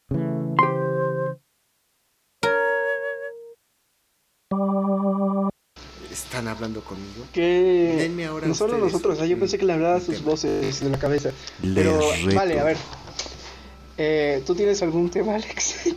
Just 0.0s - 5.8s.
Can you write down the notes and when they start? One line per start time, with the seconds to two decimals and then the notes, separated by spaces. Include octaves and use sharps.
0.11 C#3 E3 A3
0.59 G4 C5 C6
2.43 A#4 C#5
4.51 G3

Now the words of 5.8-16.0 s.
están hablando conmigo, Que Denme ahora no solo nosotros, yo pensé que le hablaba sus tema. voces de la cabeza. Les Pero reto. vale, a ver. Eh, ¿Tú tienes algún tema, Alex?